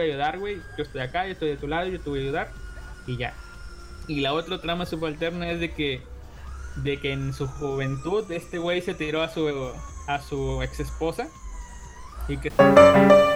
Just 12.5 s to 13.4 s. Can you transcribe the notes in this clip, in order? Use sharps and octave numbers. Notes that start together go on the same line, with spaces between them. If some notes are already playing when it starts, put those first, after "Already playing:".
C#3 G3 C#5
F#2 D5
C#3 G3
D5